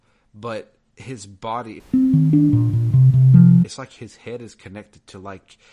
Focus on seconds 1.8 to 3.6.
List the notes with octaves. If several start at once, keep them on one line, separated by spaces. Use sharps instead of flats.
C4
D#3
D4
A#2
A#2
C3
C3
F3